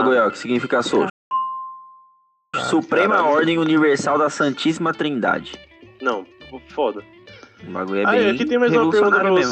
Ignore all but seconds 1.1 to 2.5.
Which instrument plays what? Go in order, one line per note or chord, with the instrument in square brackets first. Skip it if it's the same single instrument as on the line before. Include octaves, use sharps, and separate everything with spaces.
[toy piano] C6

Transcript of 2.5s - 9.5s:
Caralho, Suprema caralho. Ordem Universal da Santíssima Trindade. Não, foda. O bagulho é Aí, bem aqui tem mais uma pergunta pra mesmo.